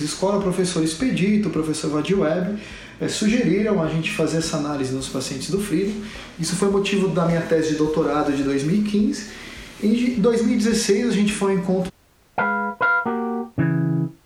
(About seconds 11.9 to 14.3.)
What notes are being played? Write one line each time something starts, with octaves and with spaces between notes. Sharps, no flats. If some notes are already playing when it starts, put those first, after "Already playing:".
G#3 B4 F5
B4 F5
A#3 F#4 G4
C#3 E3